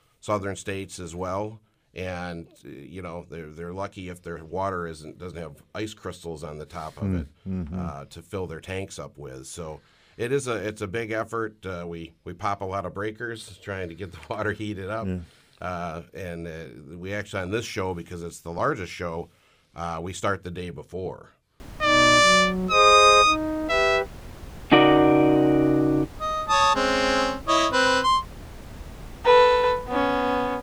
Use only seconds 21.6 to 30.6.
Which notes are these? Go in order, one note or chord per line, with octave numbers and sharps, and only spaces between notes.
B2 D#4 D5
F#3
G#4 C5 D#5 D#6
D#4
G4 B4 E5
C#3 D#4 F#4 A#4 D5
D#5
C#5 A5 D#6
G#3 C4 C#4
E4 C#5 D#5
C4 B4
C6
A4 B4
B3 C#4